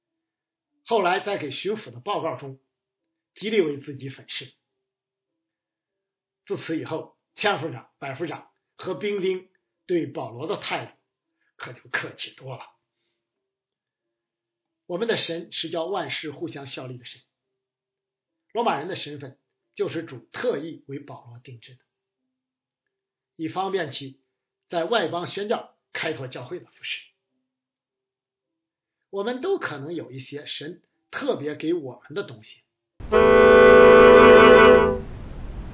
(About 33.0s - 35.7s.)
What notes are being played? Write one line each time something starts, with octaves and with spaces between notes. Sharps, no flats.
E2 A3 G4 B4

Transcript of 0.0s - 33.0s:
后来在给巡抚的报告中，极力为自己粉饰。自此以后，千夫长、百夫长和兵丁对保罗的态度可就客气多了。我们的神是叫万事互相效力的神。罗马人的身份就是主特意为保罗定制的，以方便其在外邦宣教、开拓教会的服饰。我们都可能有一些神特别给我们的东西，